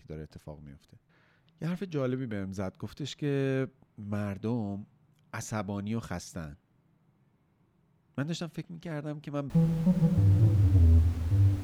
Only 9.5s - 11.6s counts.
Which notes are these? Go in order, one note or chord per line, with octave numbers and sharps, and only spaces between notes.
E3
F#3
E3
G2
A2
G2
F#2
F#2
E2
G2